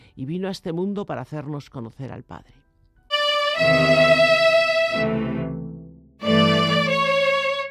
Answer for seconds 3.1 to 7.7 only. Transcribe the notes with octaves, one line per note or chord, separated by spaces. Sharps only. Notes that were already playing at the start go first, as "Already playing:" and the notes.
Already playing: D5
E2 C3 D#3 E5
C#2 C3 E3 A3
G2 E3 A3 D5
C#5